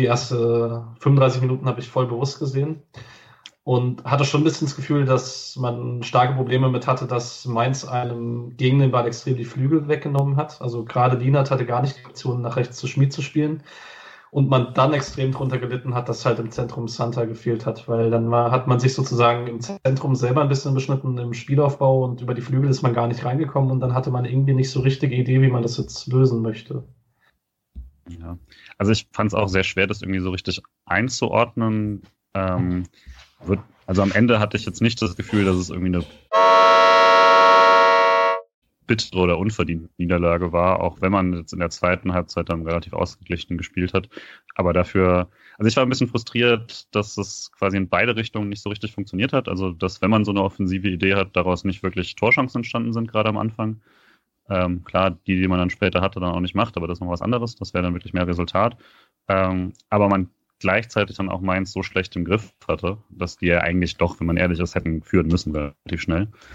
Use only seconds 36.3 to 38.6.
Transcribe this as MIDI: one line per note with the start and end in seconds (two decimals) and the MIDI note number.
36.34 38.33 70
36.34 38.33 73
36.34 38.33 76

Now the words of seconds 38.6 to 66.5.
bittere oder unverdiente Niederlage war, auch wenn man jetzt in der zweiten Halbzeit dann relativ ausgeglichen gespielt hat. Aber dafür, also ich war ein bisschen frustriert, dass es quasi in beide Richtungen nicht so richtig funktioniert hat. Also, dass wenn man so eine offensive Idee hat, daraus nicht wirklich Torchancen entstanden sind, gerade am Anfang. Ähm, klar, die, die man dann später hatte, dann auch nicht macht, aber das ist noch was anderes. Das wäre dann wirklich mehr Resultat. Ähm, aber man gleichzeitig dann auch Mainz so schlecht im Griff hatte, dass die ja eigentlich doch, wenn man ehrlich ist, hätten führen müssen relativ schnell.